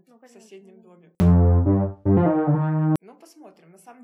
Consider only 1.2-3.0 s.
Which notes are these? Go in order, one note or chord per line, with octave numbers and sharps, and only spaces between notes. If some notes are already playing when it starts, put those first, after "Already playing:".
Already playing: F2
G2
G2
F3
D#3
D3
D#3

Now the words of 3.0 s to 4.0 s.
Ну, посмотрим. На самом